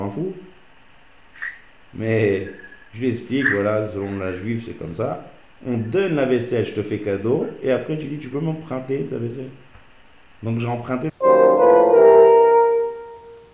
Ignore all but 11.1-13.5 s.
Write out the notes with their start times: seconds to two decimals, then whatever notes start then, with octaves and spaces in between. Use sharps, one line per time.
11.22 F#2 D#3 G3 A#3 C5
11.56 A2 F3 A#3 B4
11.91 C2 C3 E3 A#4